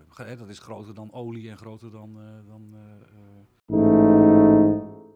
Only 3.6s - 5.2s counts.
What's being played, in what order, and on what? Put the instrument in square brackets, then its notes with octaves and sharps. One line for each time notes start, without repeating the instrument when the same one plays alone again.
[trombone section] A1 G#2 A3 D#4